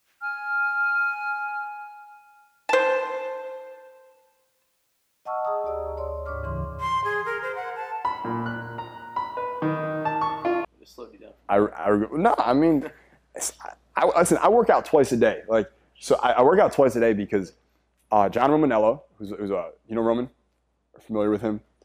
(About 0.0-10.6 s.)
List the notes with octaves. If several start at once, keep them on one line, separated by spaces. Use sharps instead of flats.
G#5 F6
C5 A5
D#5 F#5 A5 C#6 E6 F6
G#4 D#5 F#5 A#5 D#6
D2 G4 D5 E6
C#5 D5 C6
D2 G#2 C#5 C#6 D6 F6
E2 C#3 E3 C6
C6
G#4
A#4
C5
F#5
A5
B5
A#2
F#6
A#5
B5
B4
D#3
A5
C#6
F4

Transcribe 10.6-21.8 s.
It slowed you down. I, I no, I mean, I, I- listen. I work out twice a day. Like, so I, I work out twice a day because uh, John Romaniello, who's, who's a you know Roman, familiar with him?